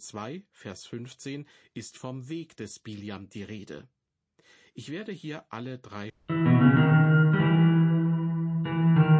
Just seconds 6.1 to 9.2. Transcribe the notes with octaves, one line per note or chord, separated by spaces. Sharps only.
E3
B2
C#3
D#3
G3
E3
E3
D#3